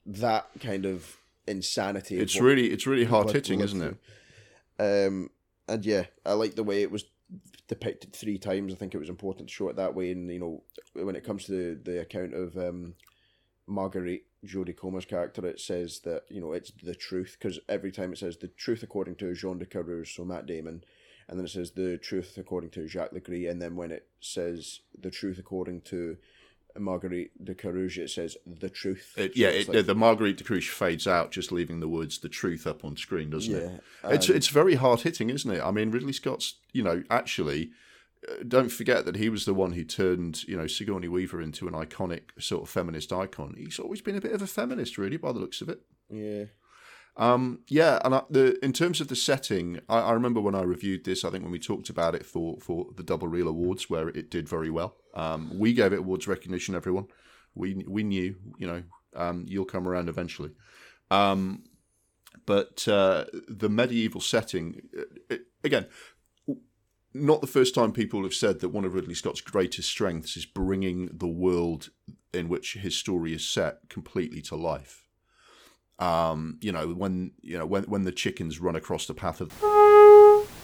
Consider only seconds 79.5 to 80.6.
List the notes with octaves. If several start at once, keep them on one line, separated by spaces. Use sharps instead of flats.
G#4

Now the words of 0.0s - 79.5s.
That kind of insanity. It's really, it's really hard hitting, isn't it? Um, and yeah, I like the way it was depicted three times. I think it was important to show it that way. And you know, when it comes to the, the account of um, Marguerite Jodie Comer's character, it says that you know it's the truth because every time it says the truth according to Jean de Carouge, so Matt Damon, and then it says the truth according to Jacques Legris, and then when it says the truth according to Marguerite de Carouge, it says the truth. It, yeah, it, like, the Marguerite de Carouge fades out, just leaving the words "the truth" up on screen, doesn't yeah, it? It's um, it's very hard hitting, isn't it? I mean, Ridley Scott's, you know, actually don't forget that he was the one who turned, you know, Sigourney Weaver into an iconic sort of feminist icon. He's always been a bit of a feminist, really, by the looks of it. Yeah. Um, yeah, and I, the in terms of the setting, I, I, remember when I reviewed this. I think when we talked about it for for the Double Reel Awards, where it did very well. Um, we gave it awards recognition. Everyone, we we knew, you know, um, you'll come around eventually. Um, but uh, the medieval setting, it, again, not the first time people have said that one of Ridley Scott's greatest strengths is bringing the world in which his story is set completely to life. Um, you know, when you know when when the chickens run across the path of